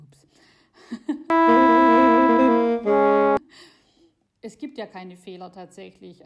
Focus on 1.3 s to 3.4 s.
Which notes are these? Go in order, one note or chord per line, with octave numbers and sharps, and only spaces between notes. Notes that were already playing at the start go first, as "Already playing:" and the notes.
Already playing: E4
A#3
C4
A#3
C4
A#3
C4
A#3
C4
A#3
C4
A#3
G#3 C#4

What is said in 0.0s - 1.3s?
Ups.